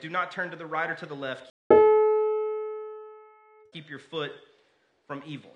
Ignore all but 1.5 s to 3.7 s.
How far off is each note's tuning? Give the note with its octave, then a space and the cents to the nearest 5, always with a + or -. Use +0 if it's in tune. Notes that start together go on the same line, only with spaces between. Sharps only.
A4 -40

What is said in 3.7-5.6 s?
Keep your foot from evil.